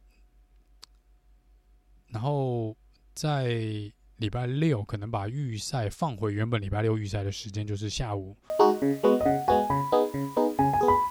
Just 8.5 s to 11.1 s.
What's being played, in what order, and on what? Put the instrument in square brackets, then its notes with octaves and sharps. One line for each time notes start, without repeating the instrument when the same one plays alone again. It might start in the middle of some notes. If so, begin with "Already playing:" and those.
Already playing: [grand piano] D#5
[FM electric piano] G#3 D#4 F#4
C#3
G#3 B3 F#4
[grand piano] D#5
[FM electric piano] C#3 [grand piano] F#5
[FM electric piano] G#3 B3 F#4 [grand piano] G#5
[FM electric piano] C#3 [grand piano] B5
[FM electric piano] B3 D#4 G#4
C#3
B3 D#4 G#4
[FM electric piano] C#3 [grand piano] G#5
[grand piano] G#5
[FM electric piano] B3 G#4
[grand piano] B5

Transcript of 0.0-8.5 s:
然后在礼拜六可能把预赛放回原本礼拜六预赛的时间，就是下午